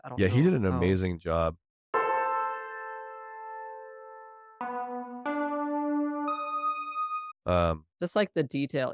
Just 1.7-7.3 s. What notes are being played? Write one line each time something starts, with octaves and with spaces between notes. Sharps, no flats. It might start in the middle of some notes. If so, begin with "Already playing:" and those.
A4 C5
B3
D4
D#6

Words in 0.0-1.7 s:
I don't. yeah, he did an amazing job.